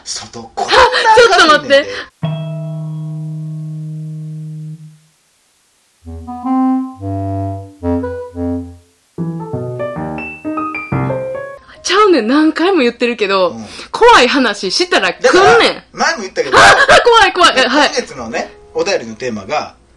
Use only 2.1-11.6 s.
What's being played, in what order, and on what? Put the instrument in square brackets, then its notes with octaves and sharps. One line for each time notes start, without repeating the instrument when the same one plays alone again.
[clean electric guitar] D#3 E5
[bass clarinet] E2
B3
C4
G2
F2
B4
F2
[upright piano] E3
A4
B2
D5
D#2
E7
D#4
D#6
D7
C2
C5
C#5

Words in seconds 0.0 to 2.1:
外、こんなちょっと待って。